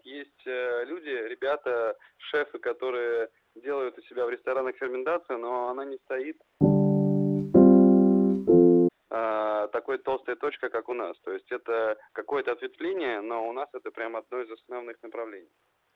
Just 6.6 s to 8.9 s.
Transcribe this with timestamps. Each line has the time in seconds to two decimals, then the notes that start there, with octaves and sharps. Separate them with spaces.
6.61 D3 G3 D4
7.54 G3 C4 F4
8.47 F3 C4 F4 A4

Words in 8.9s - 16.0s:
э, такой толстой точкой, как у нас. То есть это какое-то ответвление, но у нас это прям одно из основных направлений.